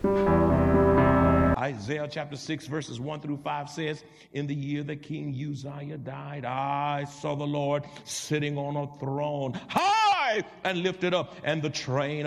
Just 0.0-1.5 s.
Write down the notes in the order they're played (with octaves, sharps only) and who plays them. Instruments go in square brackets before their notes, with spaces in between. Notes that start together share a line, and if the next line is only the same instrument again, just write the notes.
[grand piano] G3
E2
C3
G3
C3
E1